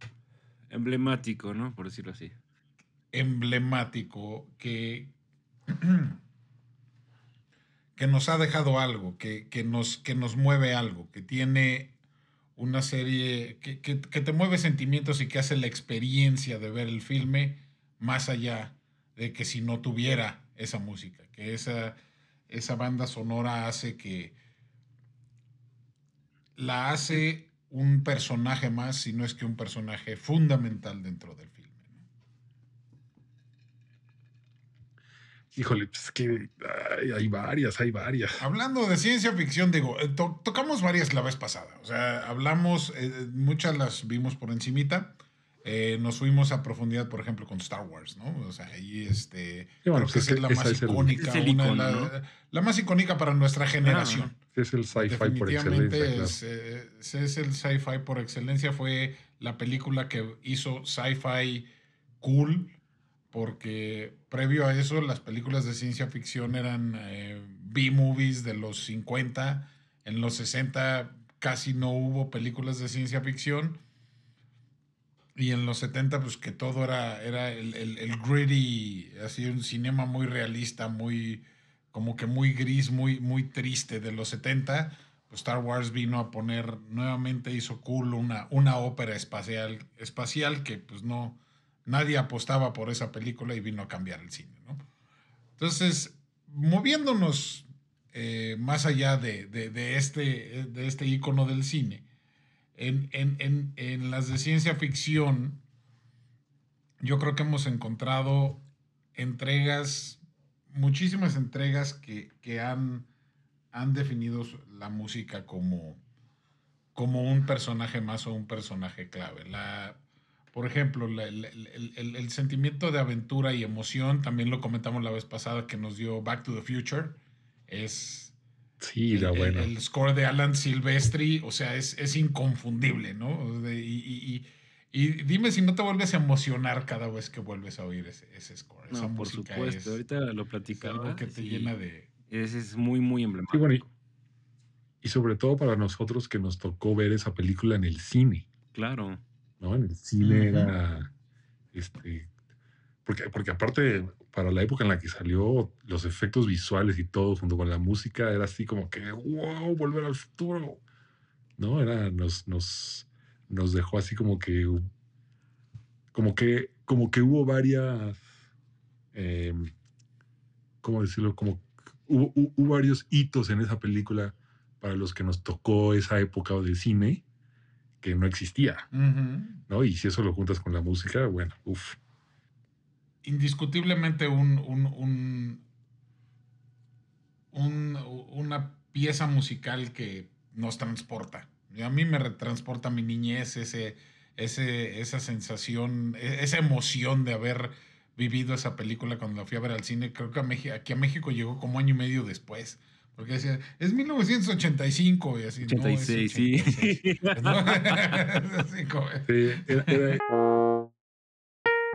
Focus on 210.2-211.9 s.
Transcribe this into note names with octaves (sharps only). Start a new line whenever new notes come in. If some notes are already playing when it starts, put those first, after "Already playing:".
Already playing: G#4
A#2
A#4